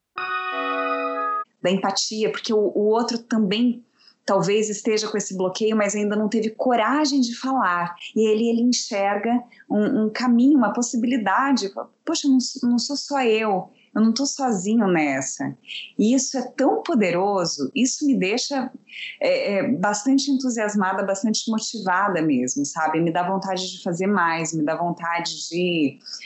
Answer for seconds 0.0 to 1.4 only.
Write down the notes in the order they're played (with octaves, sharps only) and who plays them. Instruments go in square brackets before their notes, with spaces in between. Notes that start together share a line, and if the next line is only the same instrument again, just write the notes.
[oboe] F#4 [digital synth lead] D#6
[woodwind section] C#4 B4 E5
[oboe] G#4